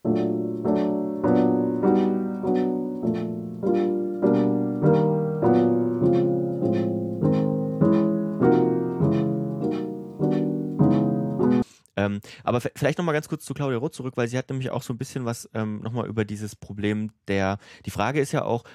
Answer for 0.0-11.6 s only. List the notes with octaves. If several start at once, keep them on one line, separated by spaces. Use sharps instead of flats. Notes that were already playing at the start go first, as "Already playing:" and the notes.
A#2 F#3 A3 D4 F#4
F#3 A3 D4
A#2 F#3 B3 D4 F#4
G3 B3 D#4 F#4
F#3 B3 D4 F#4
A#2 F3 A3
G3 A#3 D4 F4
B2 G3 A#3 D4
D#3 G3 A#3
A#2 F#3 B3
C#3 F3 G#3 C4 F4
A2 F3 G#3 C4
D#3 G#3 C4
E3 G#3 C#4 E4
C3 F3 A#3 D#4 F#4
C#3 E3 G#3
G3 A#3 D#4 F#4
D#3 G3 B3 D4 F#4
C#3 E3 G#3 B3 D#4
B2 G#3 B3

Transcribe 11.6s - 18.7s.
Ähm, aber vielleicht nochmal ganz kurz zu Claudia Roth zurück, weil sie hat nämlich auch so ein bisschen was ähm, nochmal über dieses Problem der, die Frage ist ja auch,